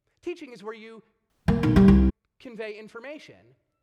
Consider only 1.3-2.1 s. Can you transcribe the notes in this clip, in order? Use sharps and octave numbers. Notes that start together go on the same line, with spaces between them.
A#3
B1
G3
C2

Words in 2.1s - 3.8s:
convey information.